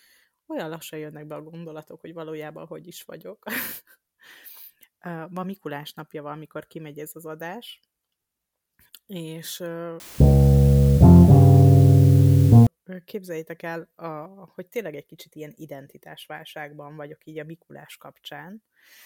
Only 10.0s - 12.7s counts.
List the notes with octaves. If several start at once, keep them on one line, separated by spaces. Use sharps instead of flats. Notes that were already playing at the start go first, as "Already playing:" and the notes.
C#2
F2 C3 F3
G2 C#3 G3
A#2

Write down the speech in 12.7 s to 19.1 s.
képzeljétek el, a, hogy tényleg egy kicsit ilyen identitásválságban vagyok így a Mikulás kapcsán,